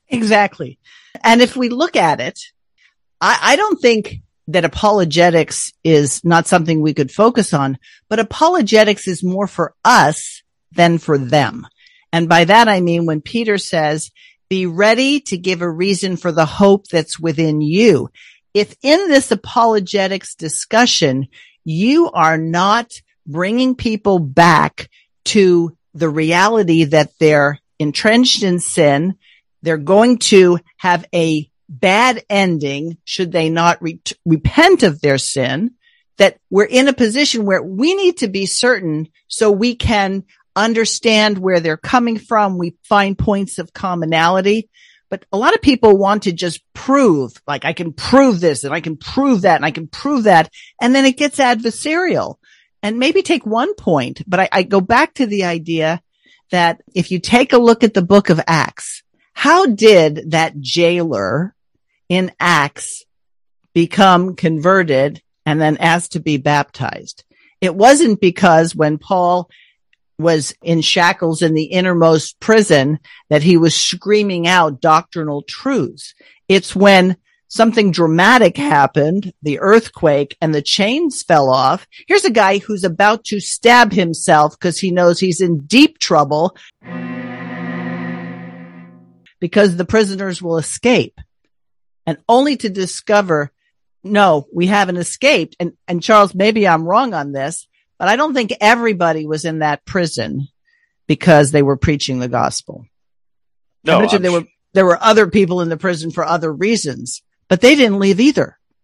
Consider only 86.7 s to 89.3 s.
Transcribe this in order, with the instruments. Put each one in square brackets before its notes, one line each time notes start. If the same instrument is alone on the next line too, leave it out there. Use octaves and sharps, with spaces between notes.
[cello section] B2 F3 B3 C4